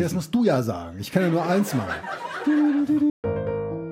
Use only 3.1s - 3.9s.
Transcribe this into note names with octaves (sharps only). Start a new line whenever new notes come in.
G#1 A#4
C5
A#4
E3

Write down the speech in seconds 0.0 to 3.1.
Ja, das musst du ja sagen. Ich kann ja nur eins machen.